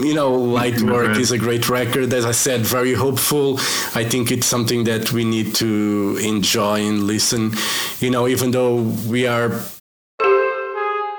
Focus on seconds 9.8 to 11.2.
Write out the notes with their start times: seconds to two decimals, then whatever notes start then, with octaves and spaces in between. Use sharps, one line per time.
10.20 G4 A4 C5
10.75 G#4